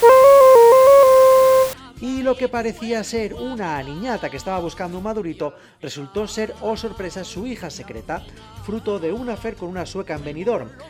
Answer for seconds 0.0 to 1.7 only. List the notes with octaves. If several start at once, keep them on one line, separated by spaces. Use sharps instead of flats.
A#4
C5
C#5
C5
A#4
C5
C#5
C5